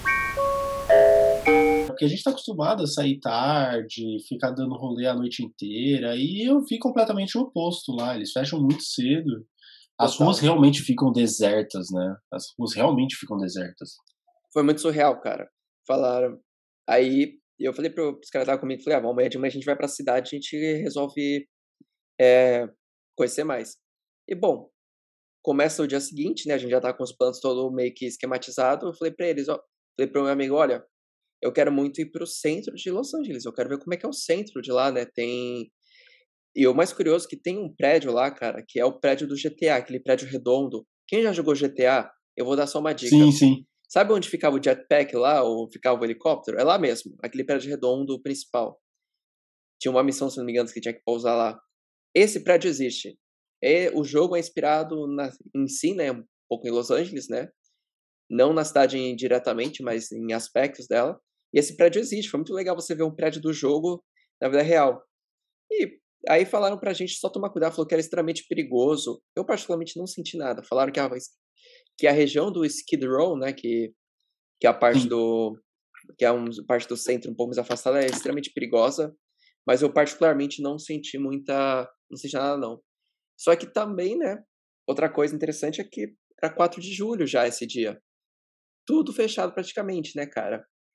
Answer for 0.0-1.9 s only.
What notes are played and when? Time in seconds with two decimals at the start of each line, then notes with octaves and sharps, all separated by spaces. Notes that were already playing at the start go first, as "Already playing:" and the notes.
0.05 C#6 G6 A#6 C#7 D7
0.37 C#5 C#6
0.90 G#4 C5 D5 E5
1.45 D4 A#4 G5 C#7 D7